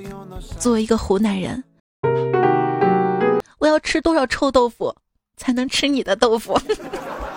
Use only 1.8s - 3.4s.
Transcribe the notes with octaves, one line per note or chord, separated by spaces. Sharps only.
C3 A#4
F#4
D#3 G4
F#3 G4
B3 G#4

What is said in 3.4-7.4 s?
我要吃多少臭豆腐？才能吃你的豆腐。